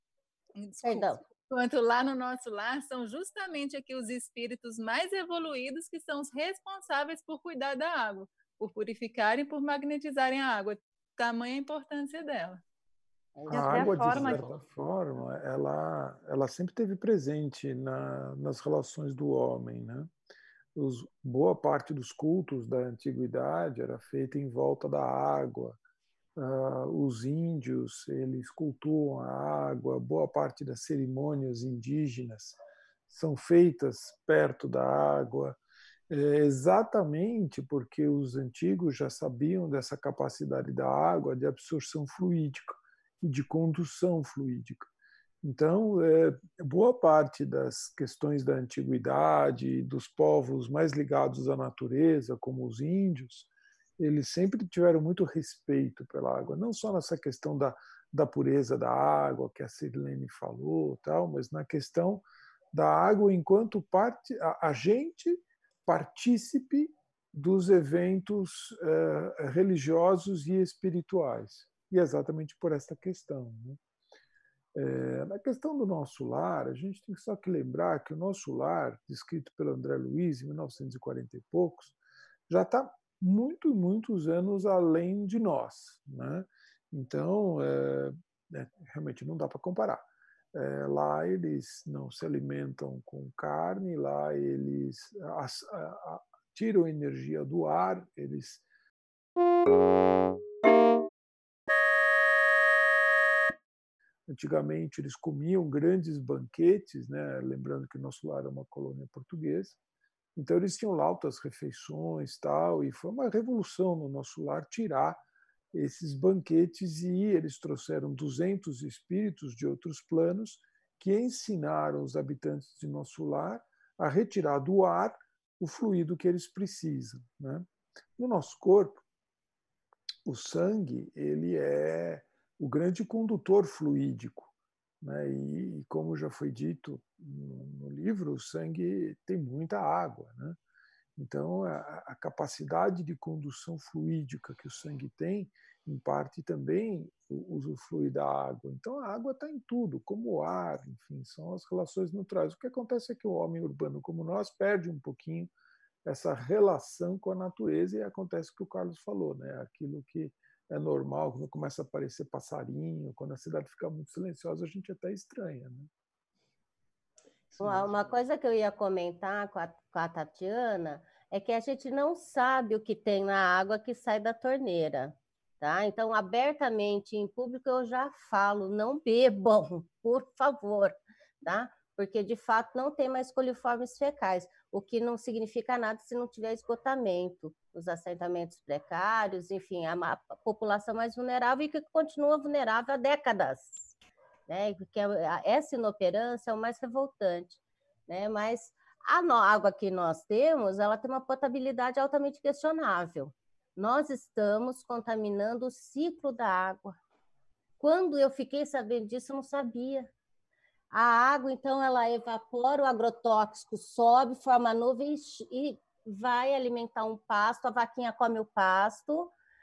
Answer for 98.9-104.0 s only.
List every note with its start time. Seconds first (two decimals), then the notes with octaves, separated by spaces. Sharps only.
99.37 F4
99.66 F#2 G#4
100.64 A#3 D#4 G4 E5
101.68 C#5 D#5